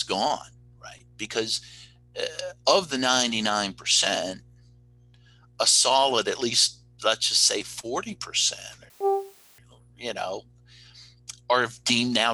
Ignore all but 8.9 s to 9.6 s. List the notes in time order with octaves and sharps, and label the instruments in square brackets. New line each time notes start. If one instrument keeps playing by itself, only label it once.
[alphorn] G4